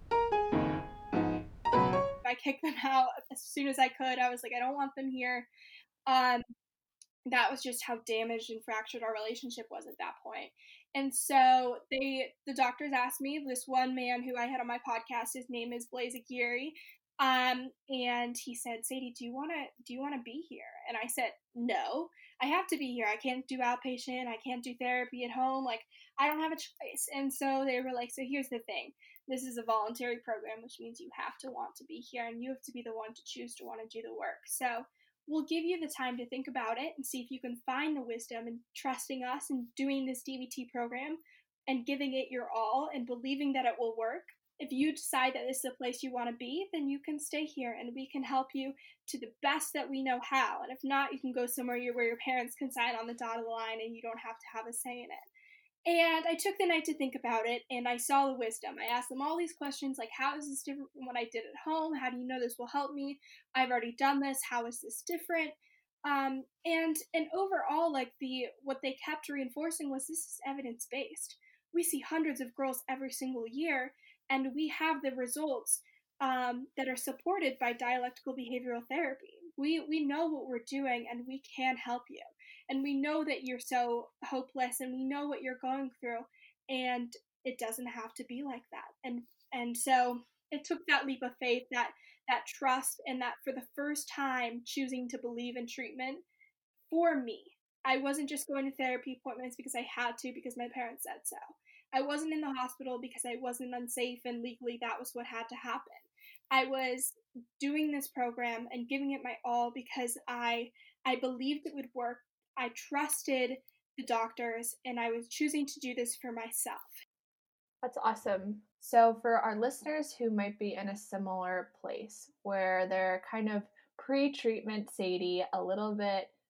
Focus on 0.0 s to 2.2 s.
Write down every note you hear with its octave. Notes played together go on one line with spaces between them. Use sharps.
A#4 A#5
G#4 G#5
F#1 F2 D#3 A#3 D#4
G#2 F3 B3 D#4
A#5
C#2 B2 F#3 B4 B5
C#5 C#6